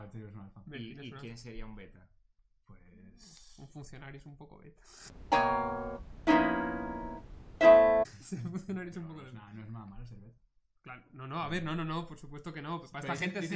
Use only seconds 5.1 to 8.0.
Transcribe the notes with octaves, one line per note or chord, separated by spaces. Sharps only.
B2 A#3 C#5 G5 G#5 A#5
F3 A#3 B3 C#4 D#4 E4
A3 B3 E4 C5 E5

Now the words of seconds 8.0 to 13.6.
un funcionario es un No, poco no, beta. nada, no es nada malo ser beta. Claro, no, no, a ver, no, no, no, por supuesto que no. Para esta gente sí.